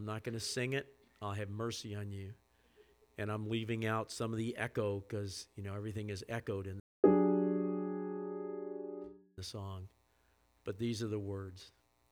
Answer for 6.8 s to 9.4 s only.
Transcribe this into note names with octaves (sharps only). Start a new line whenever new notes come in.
F#3 D4 G4 G#4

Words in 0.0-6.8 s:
I'm not going to sing it. I'll have mercy on you. And I'm leaving out some of the echo because, you know, everything is echoed in